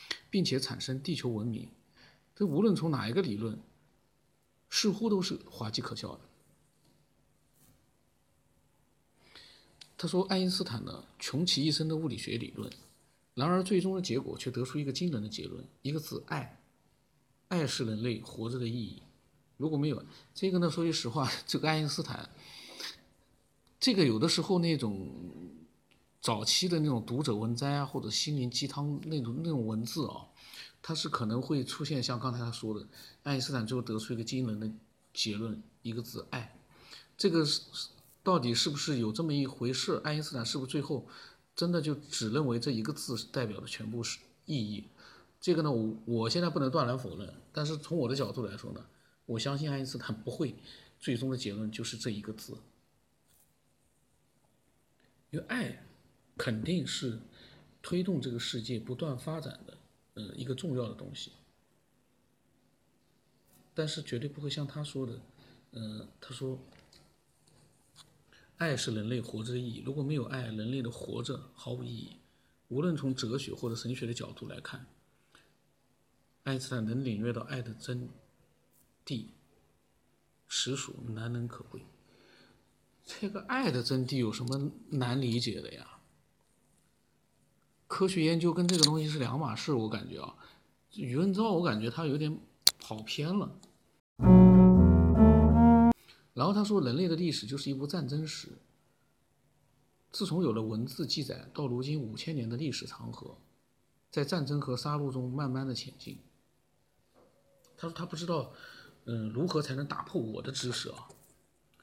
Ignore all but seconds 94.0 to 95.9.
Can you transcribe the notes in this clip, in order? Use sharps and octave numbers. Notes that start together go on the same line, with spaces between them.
A#1 F#3
E2
D#2 A3
A#3